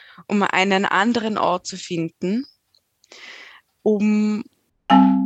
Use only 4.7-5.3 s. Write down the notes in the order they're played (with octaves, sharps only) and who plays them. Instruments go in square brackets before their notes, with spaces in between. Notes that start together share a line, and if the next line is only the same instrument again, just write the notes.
[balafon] G3 C4 G#5